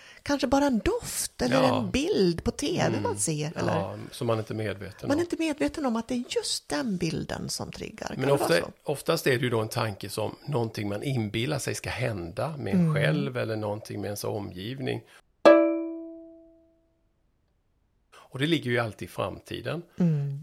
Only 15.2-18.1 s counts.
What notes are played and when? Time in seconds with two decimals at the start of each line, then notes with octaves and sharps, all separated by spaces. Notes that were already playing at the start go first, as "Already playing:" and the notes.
15.45 E4 D5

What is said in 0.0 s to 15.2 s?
kanske bara en doft eller ja. en bild på tv mm. man ser. Eller? Ja, som man inte är medveten Man om. är inte medveten om att det är just den bilden som triggar. Men ofta, oftast är det ju då en tanke som någonting man inbillar sig ska hända med en mm. själv eller någonting med ens omgivning.